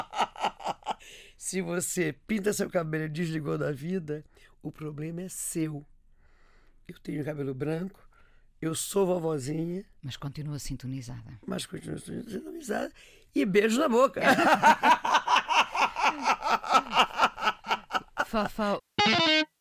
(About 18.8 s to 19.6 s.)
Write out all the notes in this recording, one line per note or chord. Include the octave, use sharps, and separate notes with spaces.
G#4
A3
F4
E4
D#4